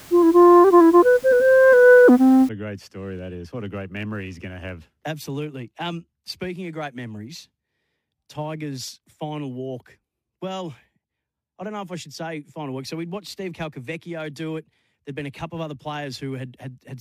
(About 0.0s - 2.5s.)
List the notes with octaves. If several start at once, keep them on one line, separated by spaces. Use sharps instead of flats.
F4
E4
F4
G4
F4
E4
F4
B4
C5
B4
C5
B4
B3
C4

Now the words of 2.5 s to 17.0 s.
a great story that is. What a great memory he's going to have. Absolutely. Um, speaking of great memories, Tiger's final walk. Well, I don't know if I should say final walk. So we'd watched Steve Calcavecchio do it. There'd been a couple of other players who had, had, had